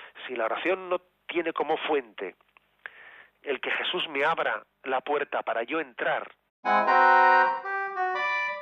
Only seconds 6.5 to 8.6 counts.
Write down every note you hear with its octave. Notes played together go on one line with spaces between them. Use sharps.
G#3 C4 E4 F#5 G#5
C4 F#4 B4 C5 G5 A#5
G4
F#4
D5 B5 D6